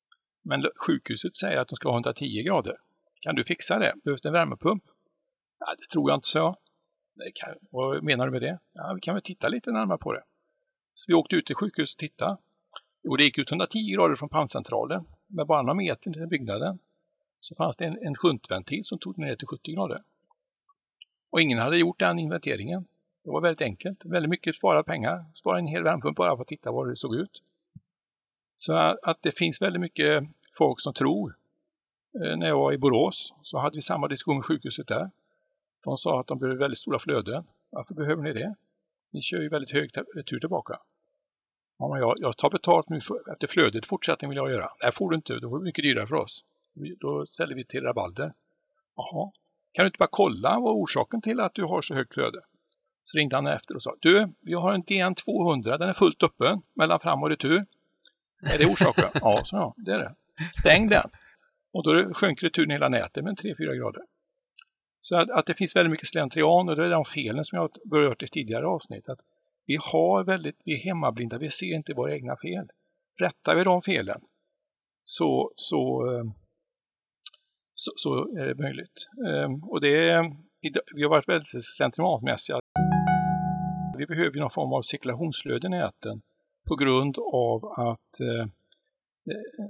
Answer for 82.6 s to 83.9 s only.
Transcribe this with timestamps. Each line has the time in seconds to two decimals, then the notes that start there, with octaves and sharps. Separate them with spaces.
82.76 D#2 D#3 F#3 F#5
82.92 G#5
83.07 F#5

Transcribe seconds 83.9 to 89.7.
Vi behöver någon form av cirkulationsflöde i näten på grund av att eh, eh